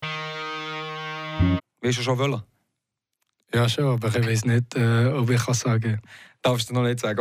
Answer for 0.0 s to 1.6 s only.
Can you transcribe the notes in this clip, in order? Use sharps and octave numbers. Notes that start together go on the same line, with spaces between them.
D#3
F#2 F3 C#4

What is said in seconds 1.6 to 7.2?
Weißt du schon, welcher? Ja, schon, aber ich weiß nicht, äh, ob ich kann sagen Darfst du noch nicht sagen.